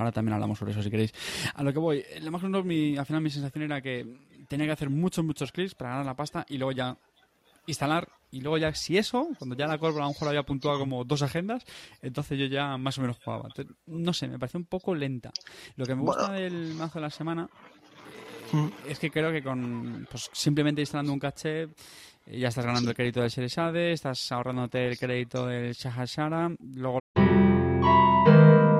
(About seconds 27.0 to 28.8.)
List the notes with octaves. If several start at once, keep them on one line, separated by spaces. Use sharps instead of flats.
F2 C3 G3 F#4
E5 A#5 B5 C#6
D#3 G#3 A#3 B4 C5